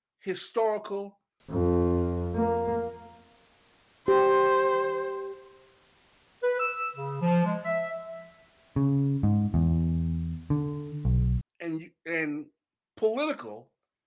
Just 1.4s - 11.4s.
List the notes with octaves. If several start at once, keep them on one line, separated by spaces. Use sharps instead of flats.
F2
A#3
G4 C5
B4
E6
C#3
F3
G#3
E5
C#3
G#2
E2
D3
B1